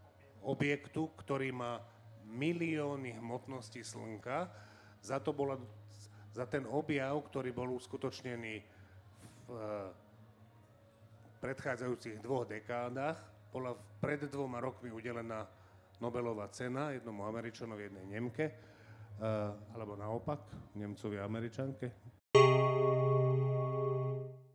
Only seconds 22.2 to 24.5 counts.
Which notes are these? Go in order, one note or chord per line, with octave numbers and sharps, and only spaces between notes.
C3 G4 G#4 D#5 C#6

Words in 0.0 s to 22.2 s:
objektu, ktorý má milióny hmotnosti Slnka. Za, to bola, za ten objav, ktorý bol uskutočnený v predchádzajúcich dvoch dekádach, bola pred dvoma rokmi udelená Nobelová cena jednomu Američanovi, jednej Nemke, alebo naopak, Nemcovi a Američanke.